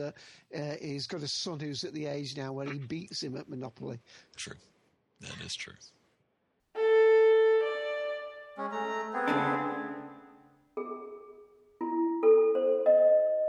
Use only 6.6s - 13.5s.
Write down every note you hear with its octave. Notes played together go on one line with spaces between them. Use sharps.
A4
D5
G#3 C#4
A3 A#5
B3 C4 G#4
C#3 A3 D4
G#4
E4
A4
C5
D#5